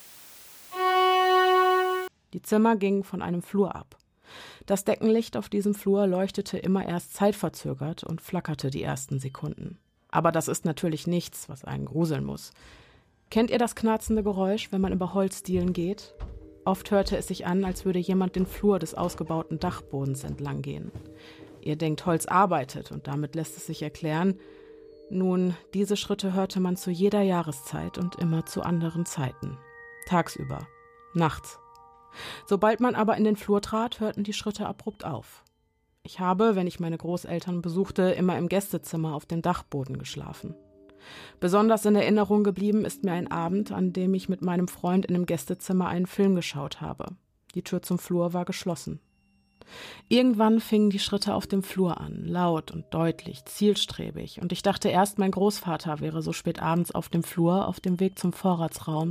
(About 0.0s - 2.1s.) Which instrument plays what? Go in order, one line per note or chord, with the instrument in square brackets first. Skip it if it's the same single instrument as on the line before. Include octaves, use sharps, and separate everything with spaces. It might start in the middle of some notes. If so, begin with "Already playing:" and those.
[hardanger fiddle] F#4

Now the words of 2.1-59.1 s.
Die Zimmer gingen von einem Flur ab. Das Deckenlicht auf diesem Flur leuchtete immer erst zeitverzögert und flackerte die ersten Sekunden. Aber das ist natürlich nichts, was einen gruseln muss. Kennt ihr das knarzende Geräusch, wenn man über Holzdielen geht? Oft hörte es sich an, als würde jemand den Flur des ausgebauten Dachbodens entlang gehen. Ihr denkt, Holz arbeitet und damit lässt es sich erklären. Nun, diese Schritte hörte man zu jeder Jahreszeit und immer zu anderen Zeiten. Tagsüber, nachts. Sobald man aber in den Flur trat, hörten die Schritte abrupt auf. Ich habe, wenn ich meine Großeltern besuchte, immer im Gästezimmer auf dem Dachboden geschlafen. Besonders in Erinnerung geblieben ist mir ein Abend, an dem ich mit meinem Freund in einem Gästezimmer einen Film geschaut habe. Die Tür zum Flur war geschlossen. Irgendwann fingen die Schritte auf dem Flur an, laut und deutlich, zielstrebig, und ich dachte erst, mein Großvater wäre so spät abends auf dem Flur auf dem Weg zum Vorratsraum